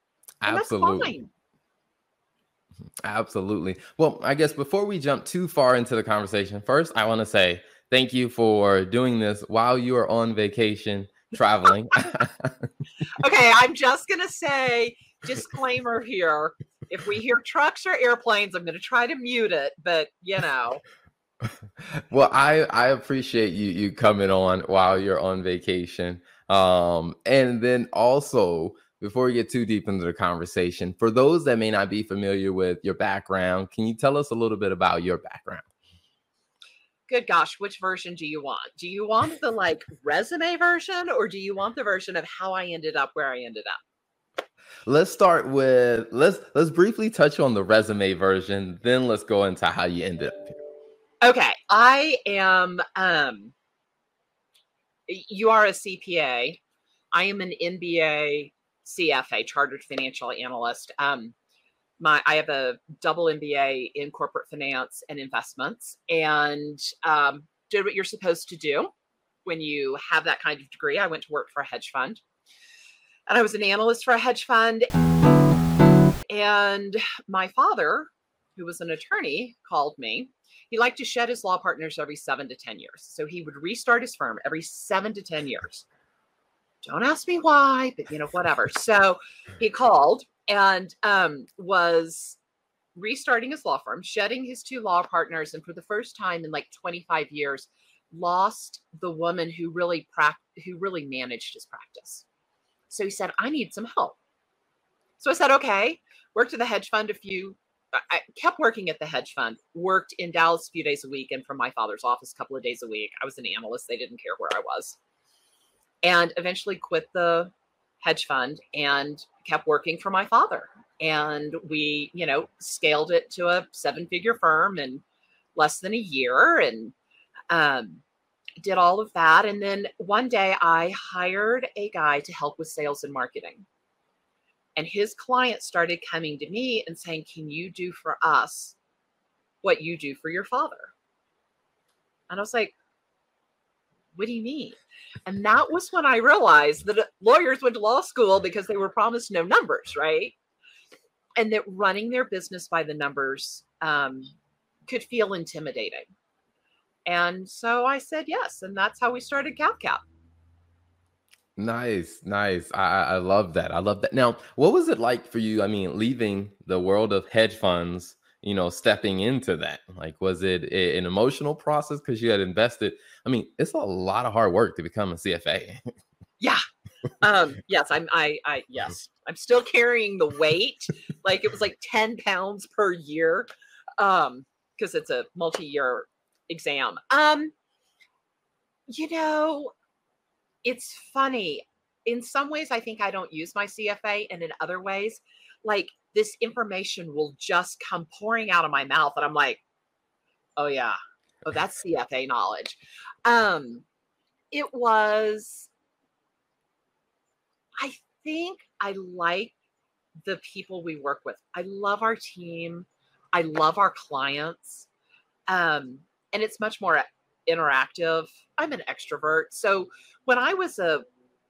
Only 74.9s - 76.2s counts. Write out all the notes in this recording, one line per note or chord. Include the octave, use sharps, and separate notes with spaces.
E2
D3 F#3 B3 E4
E2
D3 F#3 B3 E4